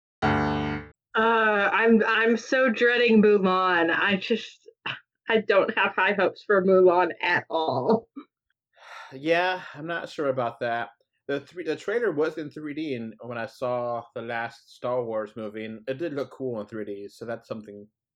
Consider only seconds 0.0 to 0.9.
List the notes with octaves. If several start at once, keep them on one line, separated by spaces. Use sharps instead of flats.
D2 G2